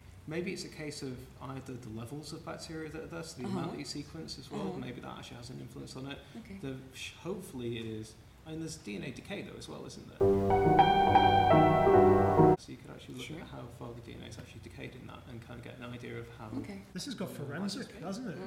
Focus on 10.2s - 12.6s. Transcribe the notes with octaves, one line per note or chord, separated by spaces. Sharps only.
G2 G4
F#5
D#3 F#3
G5
G2 F#5
G5
F#5
D#3 F#3 E5
G4
G2 F#4
D#3 F#3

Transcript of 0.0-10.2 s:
Maybe it's a case of either the levels of bacteria that are there, so the uh-huh. amount that you sequence as well, uh-huh. maybe that actually has an influence on it. Okay. The, hopefully it is I mean, there's DNA decay though as well, isn't there?